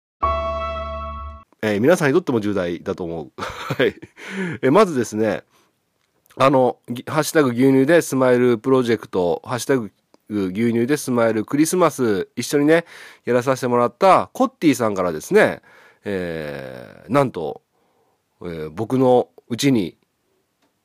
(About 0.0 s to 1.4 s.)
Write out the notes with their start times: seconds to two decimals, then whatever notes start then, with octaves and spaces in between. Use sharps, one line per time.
0.23 D2 E5 C#6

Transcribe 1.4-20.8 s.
え皆さんにとっても重大だと思う。はい。えまずですね、あの、ハッシュタグ牛乳でスマイルプロジェクト、ハッシュタグ牛乳でスマイルクリスマス一緒にね、やらさせてもらったコッティさんからですね、えーなんと、えー僕のうちに、